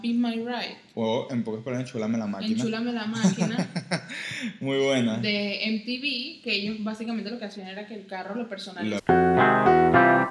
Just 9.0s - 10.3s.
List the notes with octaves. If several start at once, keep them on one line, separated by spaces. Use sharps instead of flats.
F2 F#4
C3 D#3 G#3 C4
E2 F#4
C3 E3 G3 C4 F4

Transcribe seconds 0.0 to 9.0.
Pin My Ride. O en pocas palabras, Enchulame la máquina. Enchulame la máquina. Muy buena. De MTV, que ellos básicamente lo que hacían era que el carro lo personalizaban.